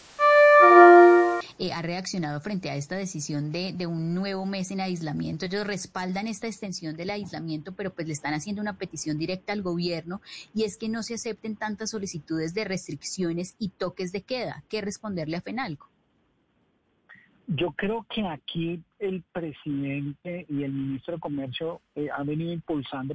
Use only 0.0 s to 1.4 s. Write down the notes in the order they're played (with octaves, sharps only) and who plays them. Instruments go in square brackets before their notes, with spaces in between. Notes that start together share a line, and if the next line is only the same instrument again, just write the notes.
[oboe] D5
[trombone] F4 [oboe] A#4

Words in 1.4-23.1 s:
eh, ha reaccionado frente a esta decisión de, de, un nuevo mes en aislamiento. Ellos respaldan esta extensión del aislamiento, pero pues le están haciendo una petición directa al gobierno y es que no se acepten tantas solicitudes de restricciones y toques de queda. ¿Qué responderle a FENALCO? Yo creo que aquí el presidente y el ministro de Comercio eh, han venido impulsando